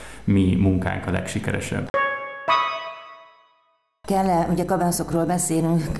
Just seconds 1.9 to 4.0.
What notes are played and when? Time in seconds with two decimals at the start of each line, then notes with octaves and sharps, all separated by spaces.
1.94 C#5
2.48 E5 B5 C#6 D#6